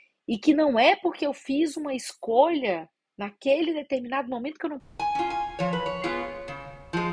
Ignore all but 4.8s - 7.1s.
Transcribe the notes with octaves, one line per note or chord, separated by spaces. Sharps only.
G#5
C#4 F4
G#5
F3 C#5
B4
C#5
G#3 B3 F4
C#3
F3 G#3